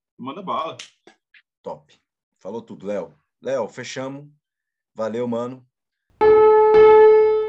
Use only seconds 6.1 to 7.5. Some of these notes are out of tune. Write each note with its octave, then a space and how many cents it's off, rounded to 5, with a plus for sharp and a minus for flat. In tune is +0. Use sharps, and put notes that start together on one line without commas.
A4 -35
A4 -30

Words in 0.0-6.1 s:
manda bala. Top. Falou tudo, Léo. Léo, fechamos. Valeu, mano.